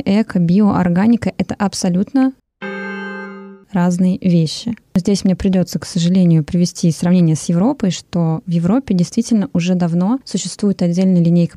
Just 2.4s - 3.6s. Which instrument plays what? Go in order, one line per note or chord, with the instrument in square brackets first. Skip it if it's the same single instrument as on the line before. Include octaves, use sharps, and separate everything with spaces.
[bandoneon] F3 G#4 F6 [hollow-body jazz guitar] G3 [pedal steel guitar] A4 C5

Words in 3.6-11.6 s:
разные вещи. Здесь мне придется, к сожалению, привести сравнение с Европой, что в Европе действительно уже давно существует отдельная линейка